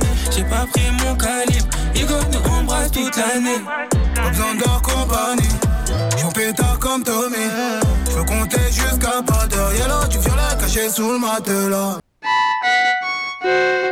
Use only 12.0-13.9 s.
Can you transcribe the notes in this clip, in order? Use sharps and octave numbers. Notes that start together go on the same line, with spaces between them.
A5 B5
F#5 B6
C#6
F#4 C5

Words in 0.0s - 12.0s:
J'ai pas pris mon calibre, Hugo nous embrasse toute l'année. Pas besoin leur compagnie. J'en pétard comme Tommy. Je veux compter jusqu'à pas d'heure. Yellow, du violet caché sous le matelas.